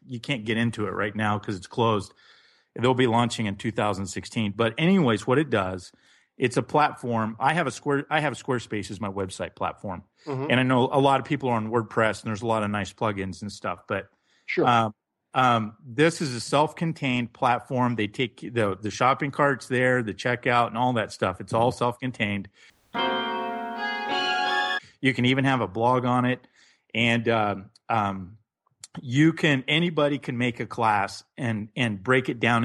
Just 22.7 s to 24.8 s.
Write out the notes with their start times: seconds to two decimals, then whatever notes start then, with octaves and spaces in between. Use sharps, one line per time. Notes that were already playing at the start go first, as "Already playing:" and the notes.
22.94 A3 A#3 C4 F#4 C5
23.76 G#4
24.09 C#4 F#4 G#5 F6 F#6
24.45 C#5 D#6 E6 G#6 A6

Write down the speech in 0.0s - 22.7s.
you can't get into it right now because it's closed. They'll be launching in 2016. But anyways, what it does, it's a platform. I have a square. I have Squarespace as my website platform, Mhm. and I know a lot of people are on WordPress, and there's a lot of nice plugins and stuff. But Sure. um, um, this is a self-contained platform. They take the the shopping carts there, the checkout, and all that stuff. It's all self-contained.